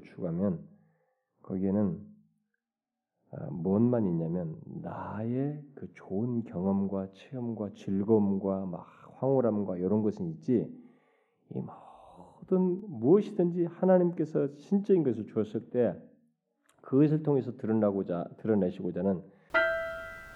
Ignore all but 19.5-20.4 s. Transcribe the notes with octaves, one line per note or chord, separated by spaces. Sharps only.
E5 F6 G6 B6